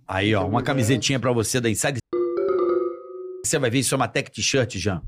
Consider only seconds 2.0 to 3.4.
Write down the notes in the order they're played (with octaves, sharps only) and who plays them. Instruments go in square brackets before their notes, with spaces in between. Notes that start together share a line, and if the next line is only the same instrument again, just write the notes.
[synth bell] F4
G4
F#4
F4
F#4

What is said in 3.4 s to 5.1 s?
Você vai ver isso é uma Tech T-shirt, Jean.